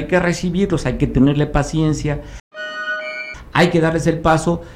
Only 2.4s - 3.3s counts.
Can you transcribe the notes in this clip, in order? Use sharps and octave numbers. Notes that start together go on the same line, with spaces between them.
D#5 F#6
C#7 D7